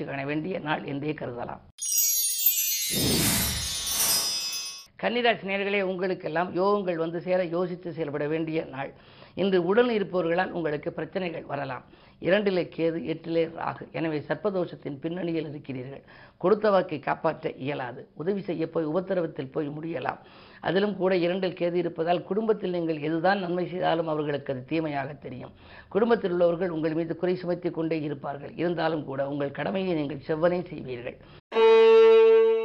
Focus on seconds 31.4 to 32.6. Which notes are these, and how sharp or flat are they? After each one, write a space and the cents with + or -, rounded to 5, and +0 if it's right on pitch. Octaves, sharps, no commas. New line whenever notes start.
A3 +35